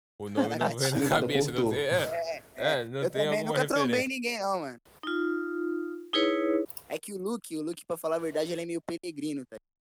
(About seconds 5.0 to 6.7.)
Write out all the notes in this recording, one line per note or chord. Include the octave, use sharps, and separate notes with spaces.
D#4 F4
D#4 E4 G#4 B4 C#5